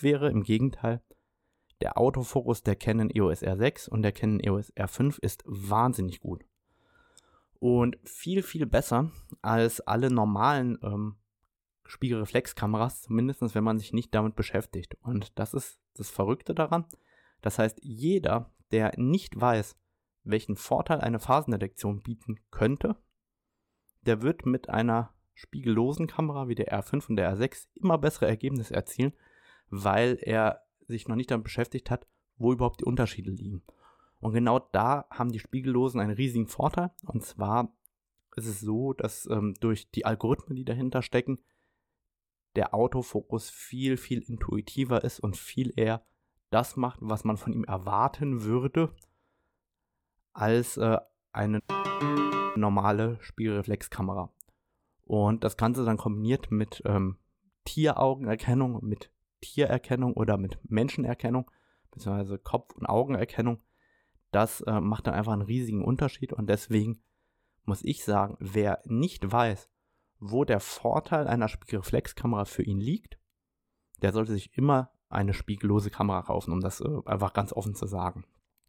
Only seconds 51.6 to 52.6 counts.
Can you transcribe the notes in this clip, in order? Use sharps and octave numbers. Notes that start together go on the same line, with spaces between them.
G3
G3
D3
G3
G3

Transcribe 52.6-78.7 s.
normale Spiegelreflexkamera. Und das Ganze dann kombiniert mit ähm, Tieraugenerkennung, mit Tiererkennung oder mit Menschenerkennung beziehungsweise Kopf- und Augenerkennung, das äh, macht dann einfach einen riesigen Unterschied und deswegen muss ich sagen, wer nicht weiß, wo der Vorteil einer Spiegelreflexkamera für ihn liegt, der sollte sich immer eine spiegellose Kamera kaufen, um das äh, einfach ganz offen zu sagen.